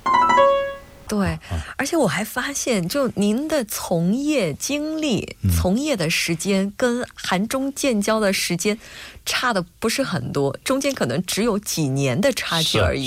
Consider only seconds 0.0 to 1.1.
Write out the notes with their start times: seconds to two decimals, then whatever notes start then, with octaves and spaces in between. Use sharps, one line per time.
0.06 C6
0.14 B5
0.22 E6
0.29 B5
0.37 C#5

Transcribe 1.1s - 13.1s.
对，而且我还发现，就您的从业经历、从业的时间跟韩中建交的时间。差的不是很多，中间可能只有几年的差距而已。